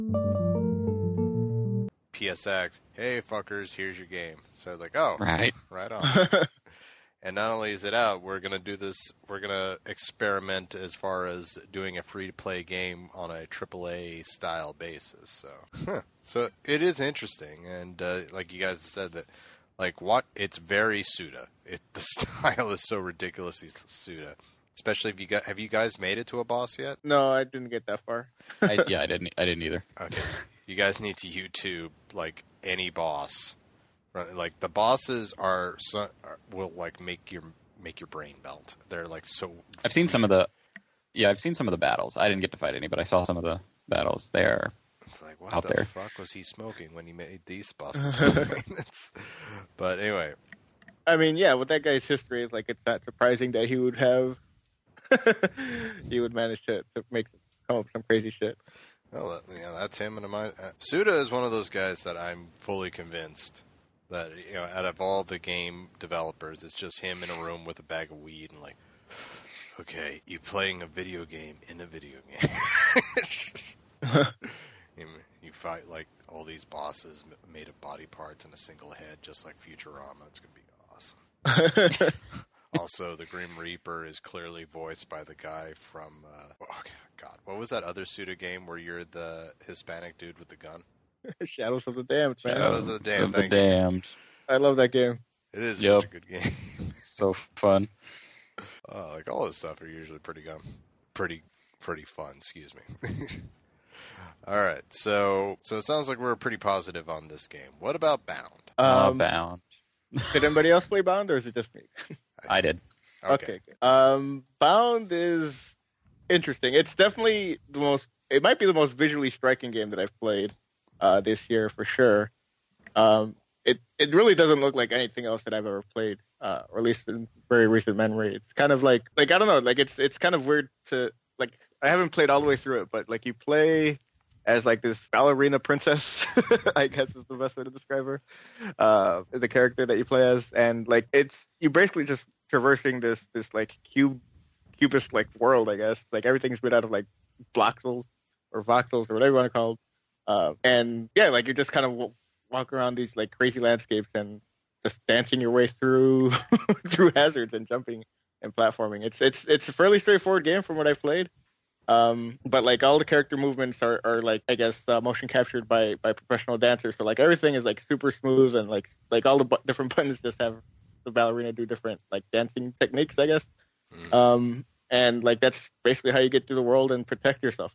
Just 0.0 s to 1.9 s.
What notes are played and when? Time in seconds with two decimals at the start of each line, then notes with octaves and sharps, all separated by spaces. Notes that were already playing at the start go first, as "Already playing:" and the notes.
Already playing: A3
0.09 G2
0.14 D5
0.25 G2
0.35 F3 D5
0.55 A3 A#4
0.72 G2
0.87 G2 A4
1.03 F3
1.18 A#3 A4
1.34 A#2
1.50 A#2
1.65 G3